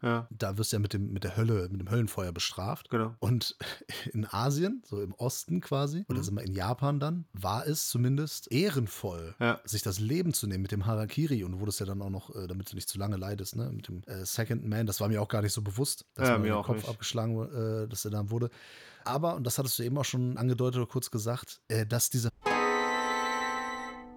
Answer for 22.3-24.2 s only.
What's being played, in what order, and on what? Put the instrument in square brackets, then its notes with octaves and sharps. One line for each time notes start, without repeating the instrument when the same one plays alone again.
[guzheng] B3 D#4 [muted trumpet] C4 [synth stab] G#4 [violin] A4 B6